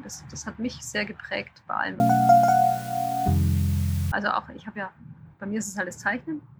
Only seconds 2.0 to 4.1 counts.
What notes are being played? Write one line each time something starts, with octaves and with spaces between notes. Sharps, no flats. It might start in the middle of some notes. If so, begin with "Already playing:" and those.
Already playing: B2 F#3 A3 C#4 F5
F#5
F5
F5
F#5
F2 C3 D#3 G3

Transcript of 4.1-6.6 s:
Also auch, ich habe ja, bei mir ist es das Zeichnen.